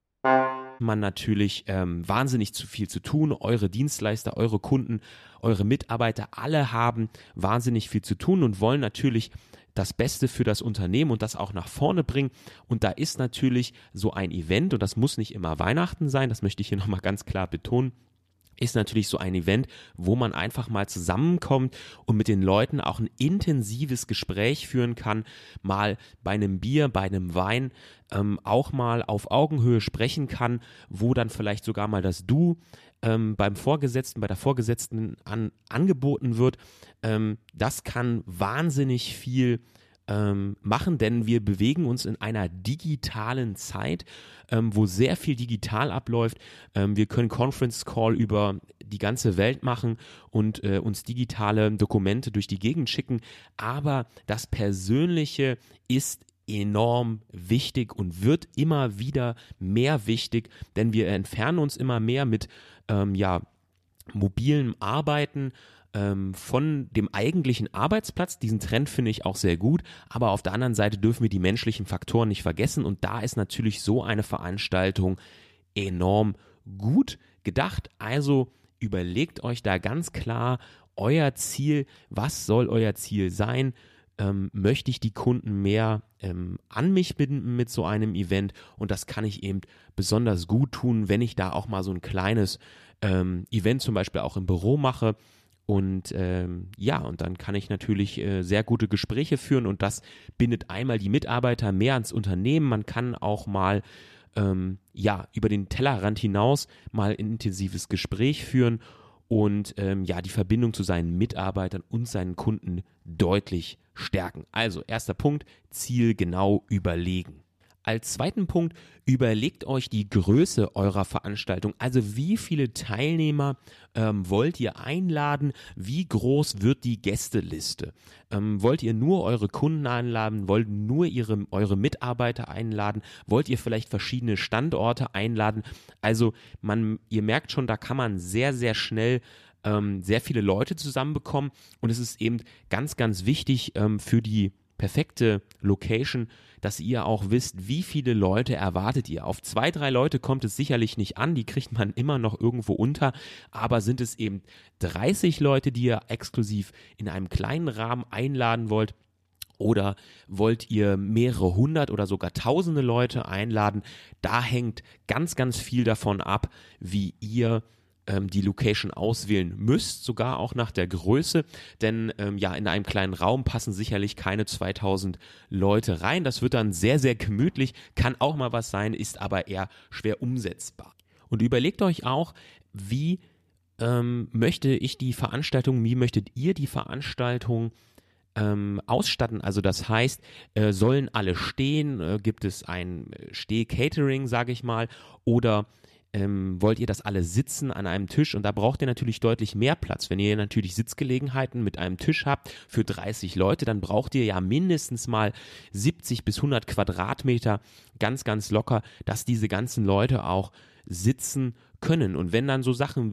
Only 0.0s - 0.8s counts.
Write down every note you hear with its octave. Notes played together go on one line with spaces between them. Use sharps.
C3